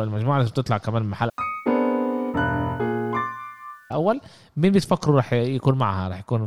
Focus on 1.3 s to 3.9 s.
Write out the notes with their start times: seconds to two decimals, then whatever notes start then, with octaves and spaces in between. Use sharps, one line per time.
1.38 D#6 C#7
1.66 B3 C4 D4 G#4 A#4
2.34 E1 G2 F#6
2.79 A#2 G#4
3.13 C6 D6 A6